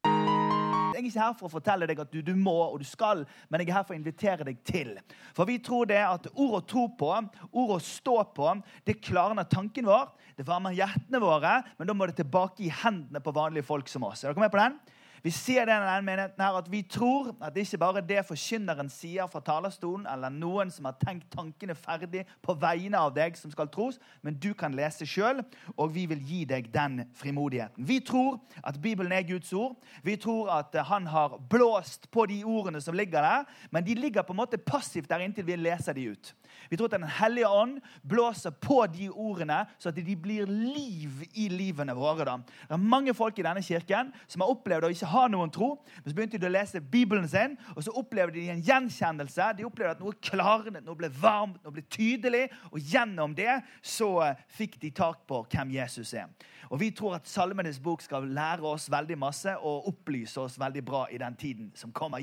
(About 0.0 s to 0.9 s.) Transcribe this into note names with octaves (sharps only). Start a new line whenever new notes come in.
D#3 G#3 A#5
B5
C6
C#6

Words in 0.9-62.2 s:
Jeg er ikke her for å fortelle deg at du, du, må og du skal, men jeg er her for å invitere deg til. For vi tror det at ord å tro på, ord å stå på, det klarner tanken vår, det varmer hjertene våre, men da må det tilbake i hendene på vanlige folk som oss. Er dere med på den? Vi ser det denne menigheten her, at vi tror at det ikke bare er det forkynneren sier fra talerstolen, eller noen som har tenkt tankene ferdig på vegne av deg, som skal tros, men du kan lese sjøl, og vi vil gi deg den frimodigheten. Vi tror at Bibelen er Guds ord. Vi tror at han har blåst på de ordene som ligger der, men de ligger på en måte passivt der inntil vi leser de ut. Vi tror at Den hellige ånd blåser på de ordene, så at de blir liv i livene våre. Da. Det er mange folk i denne kirken som har opplevd å ikke ha noen tro. Men så begynte de å lese Bibelen sin, og så opplevde de en gjenkjennelse. De opplevde at noe klarnet, noe ble varmt, noe ble tydelig. Og gjennom det så eh, fikk de tak på hvem Jesus er. Og Vi tror at Salmenes bok skal lære oss veldig masse og opplyse oss veldig bra i den tiden som kommer.